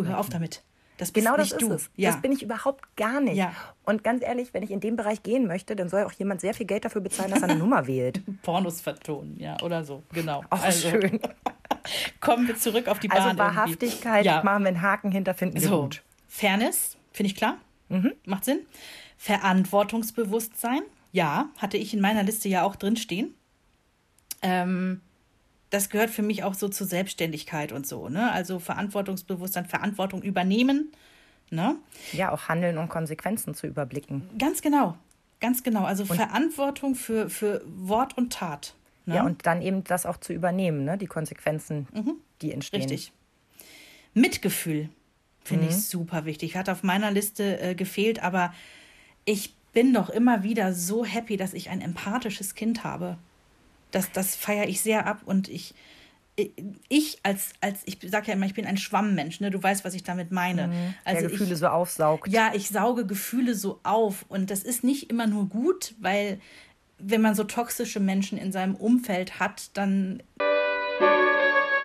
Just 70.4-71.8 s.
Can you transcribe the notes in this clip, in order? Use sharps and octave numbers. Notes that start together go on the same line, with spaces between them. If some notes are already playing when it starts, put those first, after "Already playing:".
Already playing: D4 G4 B4 D5
D4 F#4 A4 C#5 D5
C#5